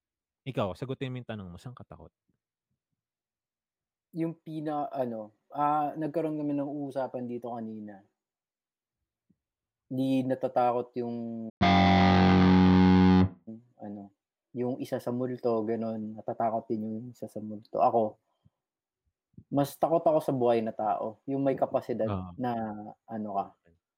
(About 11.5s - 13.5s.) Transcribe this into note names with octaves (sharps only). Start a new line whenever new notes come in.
F#2 F5